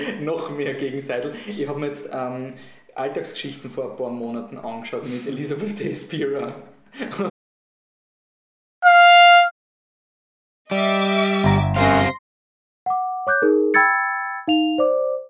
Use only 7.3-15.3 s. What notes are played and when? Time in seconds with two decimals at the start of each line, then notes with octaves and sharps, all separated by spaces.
8.85 F5
10.71 G3 D#5 E5 D6
11.44 G1 A#5
11.76 F#2 C3 C5 F5 C6 A#6
12.86 F#5 D6
13.27 C#5 D6 F#6 G6
13.42 D#4 G#4 A#4
13.74 G5 B5 E6 G#6 A6 C#7
14.47 D#4 F5 F7
14.78 C5 D5 D6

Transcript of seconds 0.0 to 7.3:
noch mehr gegen Seidel, ich habe mir jetzt ähm, Alltagsgeschichten vor ein paar Monaten angeschaut mit Elizabeth Day Spira.